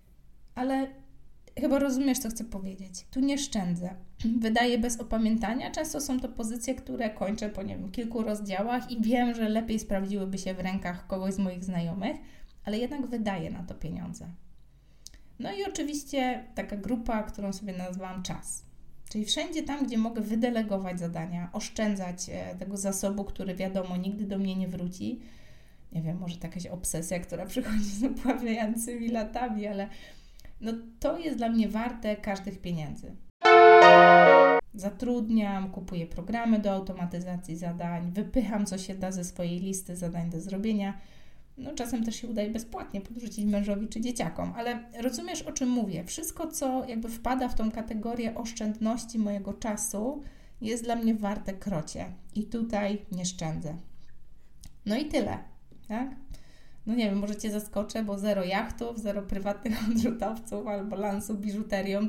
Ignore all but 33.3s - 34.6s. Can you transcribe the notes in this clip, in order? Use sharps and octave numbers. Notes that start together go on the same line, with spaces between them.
F4 A4 F#5
F3 D#5 A#5
C#4 A#4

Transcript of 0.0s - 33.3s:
Ale chyba rozumiesz, co chcę powiedzieć. Tu nie szczędzę. Wydaję bez opamiętania. Często są to pozycje, które kończę po nie wiem, kilku rozdziałach i wiem, że lepiej sprawdziłyby się w rękach kogoś z moich znajomych, ale jednak wydaję na to pieniądze. No i oczywiście taka grupa, którą sobie nazwałam czas. Czyli wszędzie tam, gdzie mogę wydelegować zadania, oszczędzać e, tego zasobu, który wiadomo nigdy do mnie nie wróci. Nie wiem, może to jakaś obsesja, która przychodzi z upływającymi latami, ale no to jest dla mnie warte każdych pieniędzy.